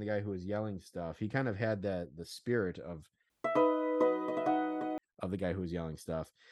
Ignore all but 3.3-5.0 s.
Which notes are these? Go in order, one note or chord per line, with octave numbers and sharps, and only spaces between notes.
E5
D#4 B4 D#5
F#3 B4 D#5
D#5
E5
D#4 D#5 F#5
D#5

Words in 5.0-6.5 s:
of the guy who was yelling stuff.